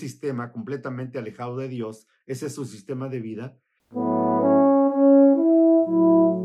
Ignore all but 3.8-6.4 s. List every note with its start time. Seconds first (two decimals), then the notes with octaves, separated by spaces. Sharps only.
3.94 A2 F#3 B3
4.41 C#4
4.89 C#4
5.36 E4
5.83 A2 F#3 E4